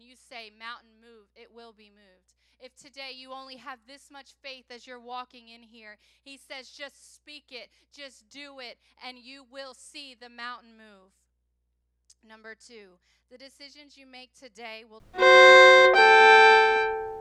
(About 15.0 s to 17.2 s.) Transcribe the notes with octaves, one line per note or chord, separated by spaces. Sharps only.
F#4 C5
A4 G5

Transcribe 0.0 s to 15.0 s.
you say, mountain move, it will be moved. If today you only have this much faith as you're walking in here, he says, just speak it, just do it, and you will see the mountain move. Number two, the decisions you make today will